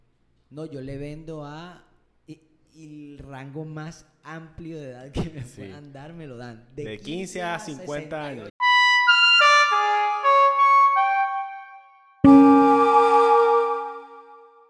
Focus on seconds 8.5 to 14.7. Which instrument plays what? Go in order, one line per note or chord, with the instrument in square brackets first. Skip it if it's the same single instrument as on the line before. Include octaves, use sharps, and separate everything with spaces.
[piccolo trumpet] B5
F6
D5
G#4
C#5
C#6
G5
[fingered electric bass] C#4 [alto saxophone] A#4 [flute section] G5 G#5 D6